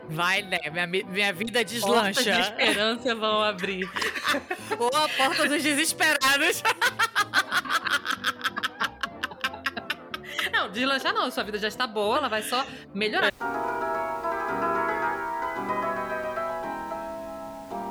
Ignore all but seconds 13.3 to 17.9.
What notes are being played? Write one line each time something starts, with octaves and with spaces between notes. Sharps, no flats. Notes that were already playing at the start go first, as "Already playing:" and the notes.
B2 A#3 C#4 G4 A#4
E4 G#4
G4 A#4 B4
E5 G#5
C#5 E5
E4
G4
G#4
B2 G3 C#4 G4 A#4
E4 G#4
A#4 C#5
G#4 B4
G4 A#4
G#4 B4
B2 G3 C#4
B4 D#5
C#5 E5
D#5 G5
D#5 G5
D#5 G5
E5 G#5
G#5 B5
E3 G#3 C#4 G5 A#5
E5 G#5
A#2 G3 A#3